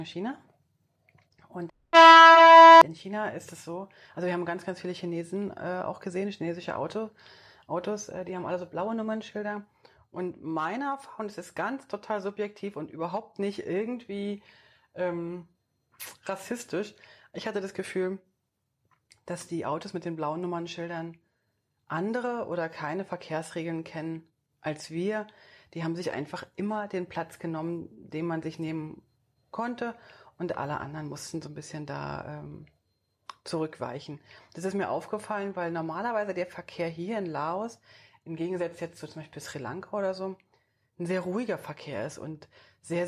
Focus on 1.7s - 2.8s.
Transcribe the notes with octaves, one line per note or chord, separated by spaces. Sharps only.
E4
E4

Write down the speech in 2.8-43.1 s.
in China ist es so, also wir haben ganz, ganz viele Chinesen äh, auch gesehen, chinesische Auto, Autos, äh, die haben alle so blaue Nummernschilder. Und meine Erfahrung, das ist ganz total subjektiv und überhaupt nicht irgendwie ähm, rassistisch. Ich hatte das Gefühl, dass die Autos mit den blauen Nummernschildern andere oder keine Verkehrsregeln kennen als wir. Die haben sich einfach immer den Platz genommen, den man sich nehmen konnte und alle anderen mussten so ein bisschen da ähm, zurückweichen. Das ist mir aufgefallen, weil normalerweise der Verkehr hier in Laos im Gegensatz jetzt zu zum Beispiel Sri Lanka oder so, ein sehr ruhiger Verkehr ist und sehr,